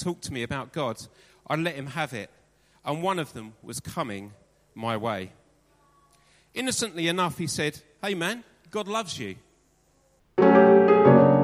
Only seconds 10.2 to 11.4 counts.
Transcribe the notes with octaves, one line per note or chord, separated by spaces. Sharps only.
F#3 A3 C#4
G4
G#4
C#3 F#3 A#3 D4 C#5